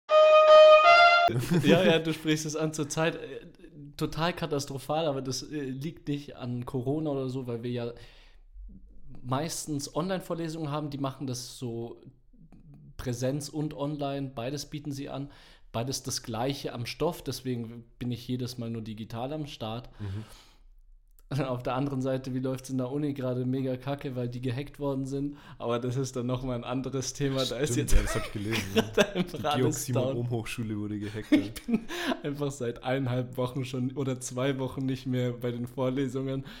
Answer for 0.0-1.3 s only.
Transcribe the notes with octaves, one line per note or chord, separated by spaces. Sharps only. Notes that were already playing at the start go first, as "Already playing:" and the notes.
D#5
D#5
F5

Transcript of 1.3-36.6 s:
Ne? Ja, ja, du sprichst es an. Zurzeit äh, total katastrophal, aber das äh, liegt nicht an Corona oder so, weil wir ja meistens Online-Vorlesungen haben, die machen das so Präsenz und Online, beides bieten sie an. Beides das gleiche am Stoff, deswegen bin ich jedes Mal nur digital am Start. Mhm. Auf der anderen Seite, wie läuft es in der Uni gerade mega kacke, weil die gehackt worden sind. Aber das ist dann nochmal ein anderes Thema. Da Stimmt, ist jetzt ja, das habe ich gelesen. die Dioximom-Hochschule wurde gehackt. Ich bin einfach seit eineinhalb Wochen schon oder zwei Wochen nicht mehr bei den Vorlesungen,